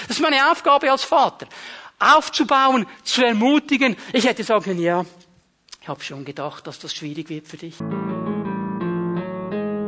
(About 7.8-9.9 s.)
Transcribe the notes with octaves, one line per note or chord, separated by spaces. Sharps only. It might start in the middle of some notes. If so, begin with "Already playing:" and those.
Already playing: A2 E3
G3
F#3
G#3
G3
F3
F#3
G#3